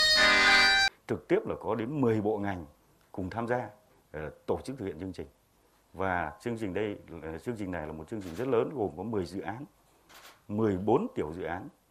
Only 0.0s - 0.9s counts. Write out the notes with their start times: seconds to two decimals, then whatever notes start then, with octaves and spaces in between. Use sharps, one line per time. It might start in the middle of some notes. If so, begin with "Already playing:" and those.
Already playing: D#5
0.15 G#3 B3 D4 G4
0.45 G5